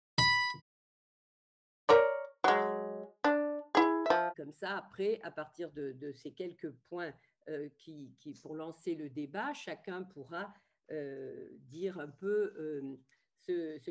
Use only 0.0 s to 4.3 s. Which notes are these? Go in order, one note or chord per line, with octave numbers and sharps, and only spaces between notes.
B5
A#4 C#5 D5
F#3 G#3
D4
E4 G#4
F3 E5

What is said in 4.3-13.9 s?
comme ça, après, à partir de, ces quelques points euh, qui, pour lancer le débat, chacun pourra dire un peu euh, ce,